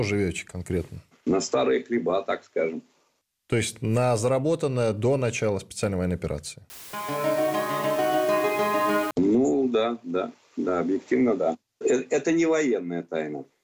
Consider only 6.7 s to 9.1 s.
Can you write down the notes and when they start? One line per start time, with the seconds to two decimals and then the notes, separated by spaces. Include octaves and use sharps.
6.93 G#3
7.08 D3
7.24 D#4
7.38 F#4
7.54 G#3
7.69 D3
7.84 D#4
7.99 F#4
8.13 D#4
8.29 G#3
8.44 G#4
8.59 G#3
8.74 D#4
8.89 G#3